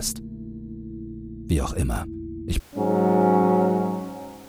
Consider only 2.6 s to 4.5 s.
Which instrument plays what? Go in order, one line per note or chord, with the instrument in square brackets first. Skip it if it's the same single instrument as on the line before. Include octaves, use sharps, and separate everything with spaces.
[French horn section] G#2 F#3 C#4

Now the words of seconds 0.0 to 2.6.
ist. Wie auch immer, ich